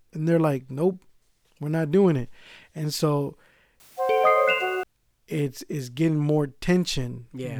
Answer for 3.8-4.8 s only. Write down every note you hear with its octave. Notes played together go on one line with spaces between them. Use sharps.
C5 F#5
A4 D7
D#5 D#6 C7
C#5
F#6 C7 E7 F7
F#4 F#5